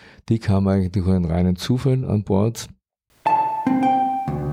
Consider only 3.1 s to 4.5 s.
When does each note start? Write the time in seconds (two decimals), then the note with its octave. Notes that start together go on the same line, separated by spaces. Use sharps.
3.27 A5
3.67 C4
3.83 G5
4.28 D2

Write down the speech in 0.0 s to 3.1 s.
Die kam eigentlich durch einen reinen Zufall an Bord.